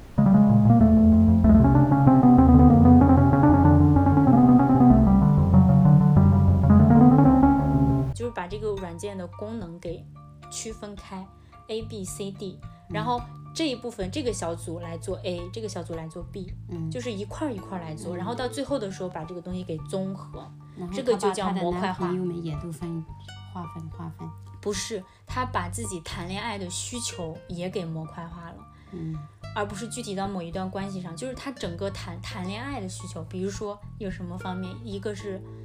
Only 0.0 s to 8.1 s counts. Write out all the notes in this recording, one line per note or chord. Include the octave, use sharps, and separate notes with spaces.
C#3 G#3
G3
C#3 G#3
A#2
A#2 A#3
E2 A3
E2
F2
F2
C2 A3
G#3
A3
C3 C#4
C#3 D4
C#3 C#4
C3 C4
C3 B3
D#2 C4
B3
D3
B3
F2 A#3
C#3 B3
F2 C#4
C4
C3 C#4
C#3 C#4
D4
F2 C#4
D3 D4
D3
F#2 C#4
C#4
D3
C#4
C3 C4
A#3
B3
C3
B3
C3 C#4
C4
C3
B3
C2 A3
C2 G3
D3
F2
C#3 F#3
C#3
D3
D3
F#2 G3
C#3
F2
C#3
G#3
D3 A3
A#3
D3
B3
D3 C4
C#4
D2 C4
D2 C#4
D2
C3
C3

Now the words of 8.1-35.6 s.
就是把这个软件的功能给区分开，A、B、C、D，然后。这一部分这个小组来做 A，这个小组来做 B，嗯，就是一块儿一块儿来做，然后到最后的时候把这个东西给综合，这个就叫模块化。朋友们也都分划分划分，不是他把自己谈恋爱的需求也给模块化了，嗯，而不是具体到某一段关系上，就是他整个谈谈恋爱的需求，比如说有什么方面，一个是